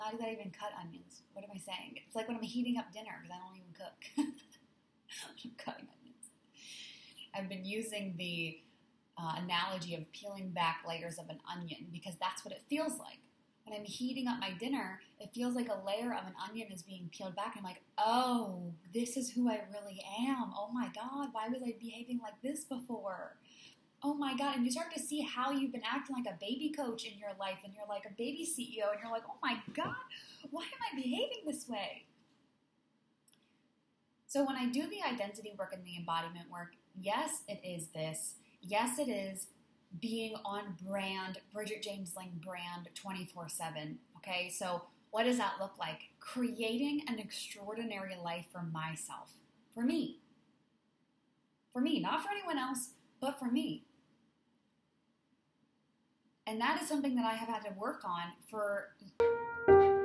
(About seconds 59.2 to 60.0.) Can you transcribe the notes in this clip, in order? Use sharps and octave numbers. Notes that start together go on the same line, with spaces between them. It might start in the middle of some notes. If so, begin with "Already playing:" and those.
Already playing: A#4
G4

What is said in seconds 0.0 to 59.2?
Not that I even cut onions. What am I saying? It's like when I'm heating up dinner because I don't even cook. I'm cutting onions. I've been using the uh, analogy of peeling back layers of an onion because that's what it feels like. When I'm heating up my dinner, it feels like a layer of an onion is being peeled back. I'm like, oh, this is who I really am. Oh my God, why was I behaving like this before? oh my God. And you start to see how you've been acting like a baby coach in your life and you're like a baby CEO and you're like, oh my God, why am I behaving this way? So when I do the identity work and the embodiment work, yes, it is this. Yes, it is being on brand, Bridget James Lang brand 24 7. Okay, so what does that look like? Creating an extraordinary life for myself, for me. For me, not for anyone else, but for me. And that is something that I have had to work on for